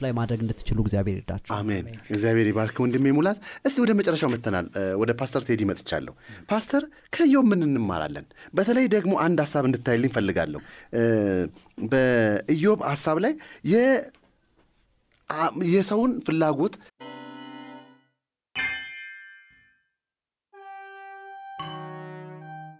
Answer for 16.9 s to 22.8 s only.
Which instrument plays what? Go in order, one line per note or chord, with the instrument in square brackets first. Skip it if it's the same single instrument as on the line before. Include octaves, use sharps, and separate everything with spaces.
[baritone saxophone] C3 [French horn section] B3 D4 [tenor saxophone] B4
[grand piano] G6 A6 C7 D7 D#7 F#7
[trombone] G4 [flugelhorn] G5
[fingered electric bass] D#3 [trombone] F#3 [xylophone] C#6
[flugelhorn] G5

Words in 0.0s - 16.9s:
ላይ ማድረግ እንድትችሉ እግዚአብሔር ይርዳችሁ። አሜን። እግዚአብሔር ይባርክ ወንድሜ ሙላት። እስቲ ወደ መጨረሻው መተናል ወደ ፓስተር ቴዲ መጥቻለሁ። ፓስተር ከየው ምን እንማራለን? በተለይ ደግሞ አንድ ሀሳብ እንድታይልኝ ፈልጋለሁ በኢዮብ ሀሳብ ላይ የሰውን ፍላጎት